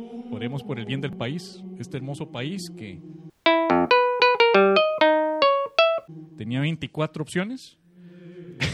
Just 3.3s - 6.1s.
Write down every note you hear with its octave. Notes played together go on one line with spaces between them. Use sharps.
E4
F2
B4
B4
A#4
G3
D#5
D#4
C#5
E5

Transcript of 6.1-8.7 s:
tenía 24 opciones